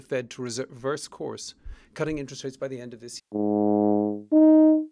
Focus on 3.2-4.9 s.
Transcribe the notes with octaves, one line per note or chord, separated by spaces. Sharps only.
G#2
D#4